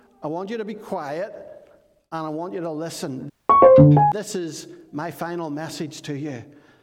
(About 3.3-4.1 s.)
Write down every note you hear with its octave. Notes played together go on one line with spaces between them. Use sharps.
C#6
C5
D3
G#5